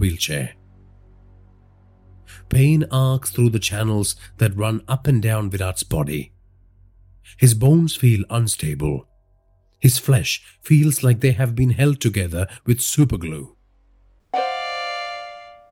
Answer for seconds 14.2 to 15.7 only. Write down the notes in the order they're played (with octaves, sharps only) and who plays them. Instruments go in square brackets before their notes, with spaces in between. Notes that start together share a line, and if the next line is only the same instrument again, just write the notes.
[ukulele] C5 D#5 F#5 [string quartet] D5 F5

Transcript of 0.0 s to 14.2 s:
wheelchair. Pain arcs through the channels that run up and down Virat's body. His bones feel unstable. His flesh feels like they have been held together with superglue.